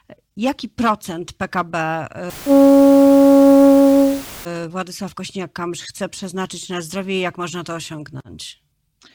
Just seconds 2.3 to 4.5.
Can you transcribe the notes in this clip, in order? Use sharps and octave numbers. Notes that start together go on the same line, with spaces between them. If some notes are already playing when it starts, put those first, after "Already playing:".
C#4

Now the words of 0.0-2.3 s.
Jaki procent PKB